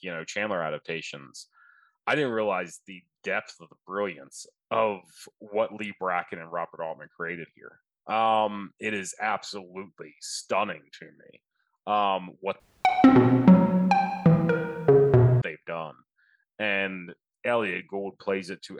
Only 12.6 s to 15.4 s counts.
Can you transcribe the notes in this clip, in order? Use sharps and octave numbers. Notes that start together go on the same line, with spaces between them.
F#5
C4
B2
F#3
G5
E3
A#4
C#3
B2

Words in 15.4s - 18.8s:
they've done, and Elliott Gould plays it to